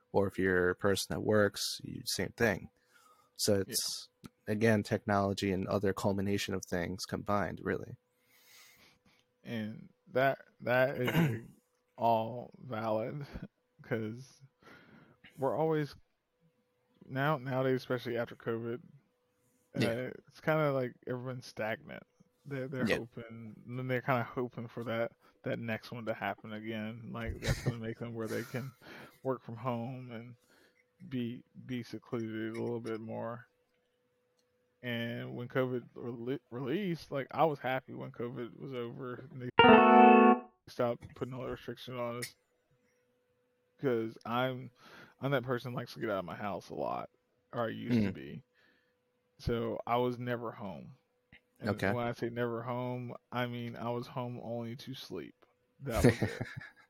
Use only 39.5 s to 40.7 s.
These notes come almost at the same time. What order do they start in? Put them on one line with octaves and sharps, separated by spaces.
A#4 B3 A3 A4 F#4